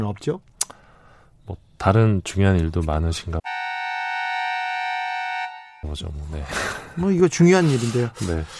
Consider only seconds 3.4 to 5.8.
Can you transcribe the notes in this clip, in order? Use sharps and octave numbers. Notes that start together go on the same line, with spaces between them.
F#5 G5 A5 A#5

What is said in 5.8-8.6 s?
보죠. 뭐, 네. 뭐 이거 중요한 일인데요. 네.